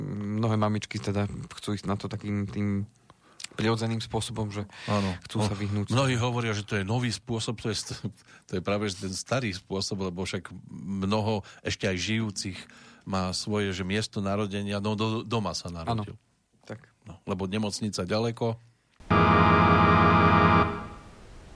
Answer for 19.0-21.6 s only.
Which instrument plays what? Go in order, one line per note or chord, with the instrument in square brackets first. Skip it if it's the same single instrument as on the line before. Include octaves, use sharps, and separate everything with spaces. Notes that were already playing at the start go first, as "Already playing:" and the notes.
[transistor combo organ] F2 G#2 E3 G#3 A#3 D6